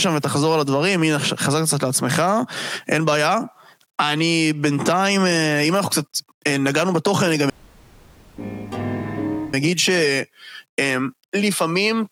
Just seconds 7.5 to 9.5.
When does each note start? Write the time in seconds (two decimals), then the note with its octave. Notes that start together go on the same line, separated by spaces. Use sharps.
8.38 A#1 G#2 G3
8.72 G#2 B2 D3 E3 A#3 G4
9.17 C#3 D#4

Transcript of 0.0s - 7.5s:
שם ותחזור על הדברים, הנה חזר קצת לעצמך, אין בעיה. אני בינתיים, אה, אם אנחנו קצת אה, נגענו בתוכן, אני גם